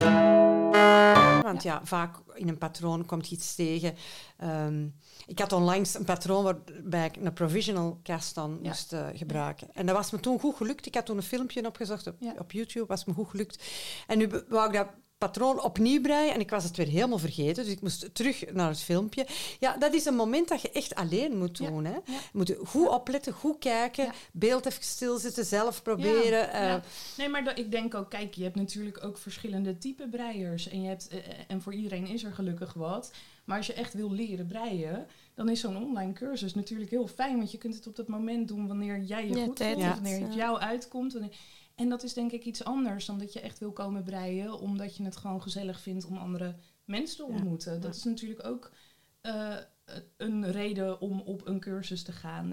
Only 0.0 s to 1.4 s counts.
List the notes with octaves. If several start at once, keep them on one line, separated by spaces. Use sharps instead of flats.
E3 G#3 E4
G#3
D2 C5 D5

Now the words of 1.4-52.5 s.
Want ja. vaak in een patroon komt je iets tegen. Um, ik had onlangs een patroon waarbij ik een provisional cast dan moest uh, gebruiken. En dat was me toen goed gelukt. Ik had toen een filmpje opgezocht op, op YouTube, was me goed gelukt. En nu wou ik dat patroon opnieuw breien en ik was het weer helemaal vergeten. Dus ik moest terug naar het filmpje. Ja, dat is een moment dat je echt alleen moet doen. Hè? Je moet goed opletten, goed kijken, beeld even stilzitten, zelf proberen. Uh, nee, maar ik denk ook, kijk, je hebt natuurlijk ook verschillende type breiers. En, je hebt, uh, en voor iedereen is er gelukkig wat. Maar als je echt wil leren breien, dan is zo'n online cursus natuurlijk heel fijn. Want je kunt het op dat moment doen wanneer jij je goed voelt, wanneer het jou uitkomt. Wanneer, en dat is denk ik iets anders dan dat je echt wil komen breien, omdat je het gewoon gezellig vindt om andere mensen te ontmoeten. Dat is natuurlijk ook uh, een reden om op een cursus te gaan.